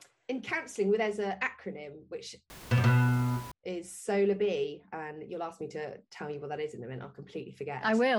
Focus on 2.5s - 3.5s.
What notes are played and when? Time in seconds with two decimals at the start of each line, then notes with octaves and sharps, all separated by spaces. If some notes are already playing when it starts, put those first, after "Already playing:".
2.71 B2
2.78 F#2
2.84 B2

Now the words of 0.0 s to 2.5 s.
in counselling where there's an acronym which